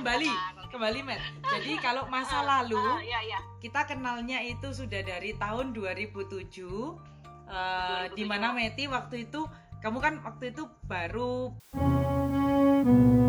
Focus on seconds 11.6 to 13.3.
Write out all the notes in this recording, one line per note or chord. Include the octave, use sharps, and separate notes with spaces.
E2 C3 C#4
C#4
C2 A#2 B3